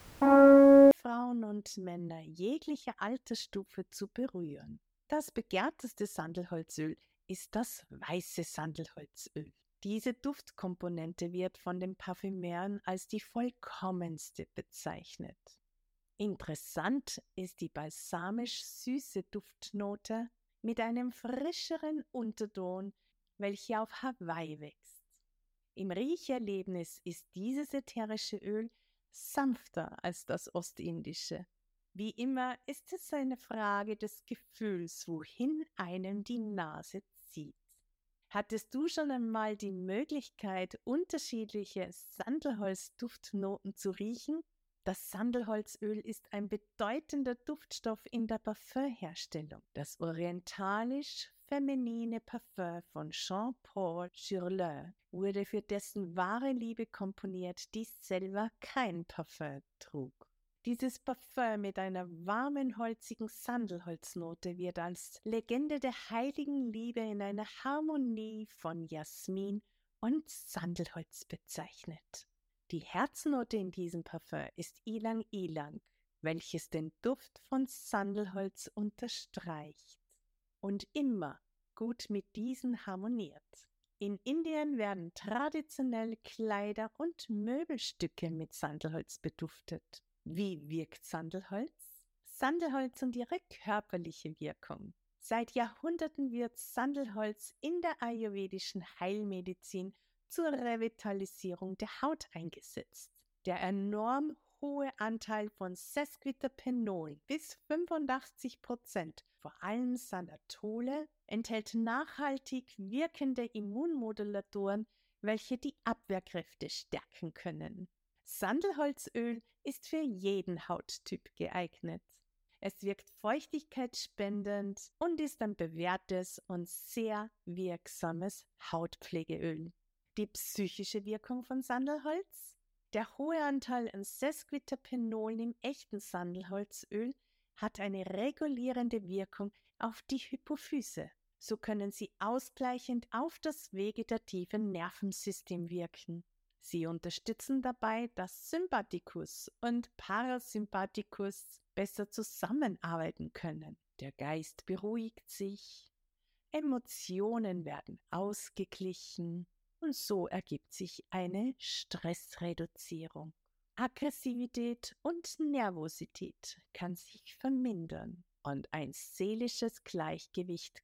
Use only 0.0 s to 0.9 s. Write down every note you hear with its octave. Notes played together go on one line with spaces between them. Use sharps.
C#4